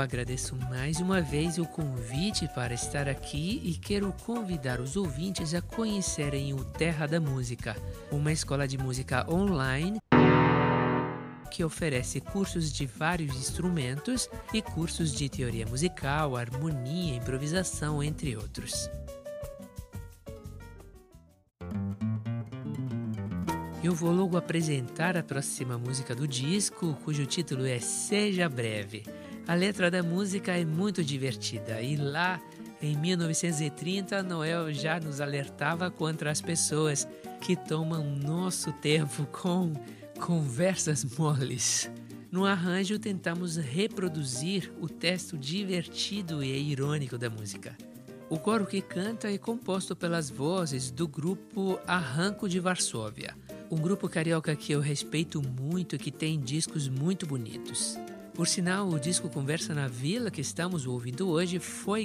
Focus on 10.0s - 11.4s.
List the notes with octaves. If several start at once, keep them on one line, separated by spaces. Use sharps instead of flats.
E2 B2 D3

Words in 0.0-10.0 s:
agradeço mais uma vez o convite para estar aqui e quero convidar os ouvintes a conhecerem o Terra da Música, uma escola de música online